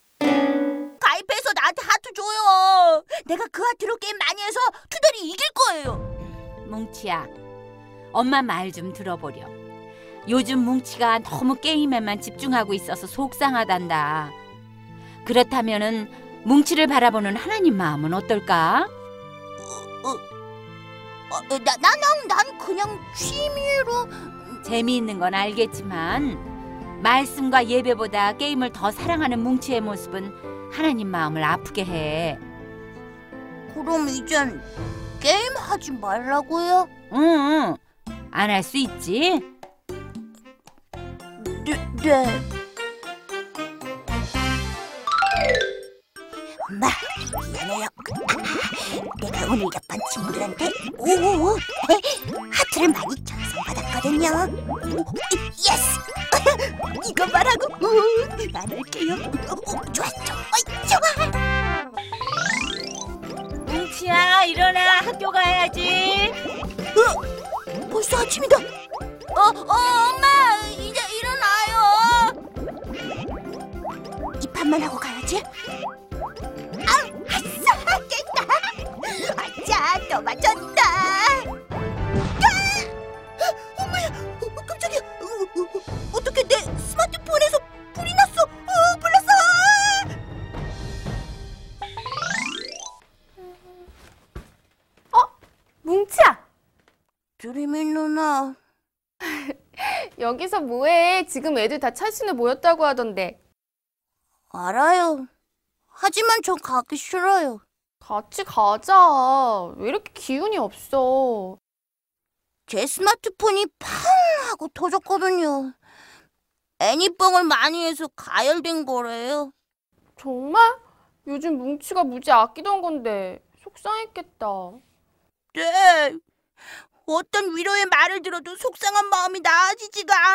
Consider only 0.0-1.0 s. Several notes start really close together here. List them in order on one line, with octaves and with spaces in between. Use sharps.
D4 B3 C#4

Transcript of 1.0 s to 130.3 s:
가입해서 나한테 하트 줘요. 내가 그 하트로 게임 많이 해서 투덜이 이길 거예요. 뭉치야, 엄마 말좀 들어보렴. 요즘 뭉치가 너무 게임에만 집중하고 있어서 속상하단다. 그렇다면은 뭉치를 바라보는 하나님 마음은 어떨까? 어, 나 나는 난 그냥 취미로 재미있는 건 알겠지만 말씀과 예배보다 게임을 더 사랑하는 뭉치의 모습은 하나님 마음을 아프게 해. 그럼 이젠 게임 하지 말라고요? 응, 안할수 있지. 네. 네. 엄마, 미안해요. 내가 오늘 옆반 친구들한테 오오오 하트를 많이 전송받았거든요. Yes! 이거 말하고 우, 안 할게요. 오, 좋아, 좋아, 좋아. 뭉치야, 일어나 학교 가야지. 벌써 아침이다. 어, 어, 엄마, 이제 일어나요. 이 판만 하고 가 여기서 뭐해? 지금 애들 다 차신에 모였다고 하던데. 알아요. 하지만 전 가기 싫어요. 같이 가자. 왜 이렇게 기운이 없어? 제 스마트폰이 팡 하고 터졌거든요. 애니뻥을 많이 해서 가열된 거래요. 정말? 요즘 뭉치가 무지 아끼던 건데 속상했겠다. 네. 어떤 위로의 말을 들어도 속상한 마음이 나아지지가